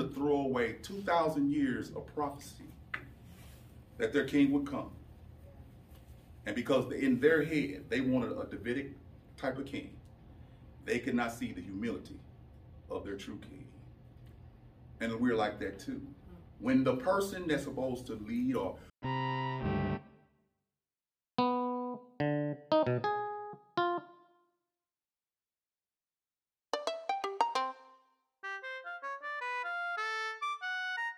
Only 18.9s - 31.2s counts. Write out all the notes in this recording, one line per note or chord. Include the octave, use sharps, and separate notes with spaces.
C3 A#5 B5
C#2 G2 D3 A3 G4
B3
D3
D#4
B2
G#4
F4
D5
E5
G5
G4
A#5
C4
G4
C5
F5
C#5
D5
B4
F5
A4
D6
F#5
A#5